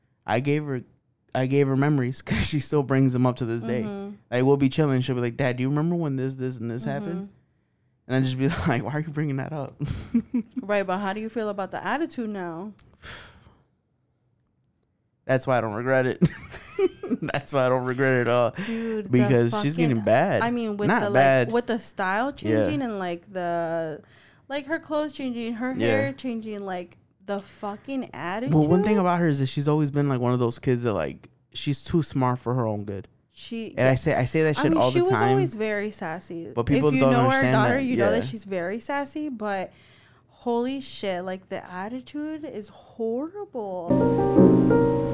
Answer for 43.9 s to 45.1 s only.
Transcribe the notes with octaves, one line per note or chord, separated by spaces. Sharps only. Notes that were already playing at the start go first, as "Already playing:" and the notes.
Already playing: C3 F#3 C4 D#4 D5 A#5
A#4
G4
C3 F#3 C4 D#4 A4
A#4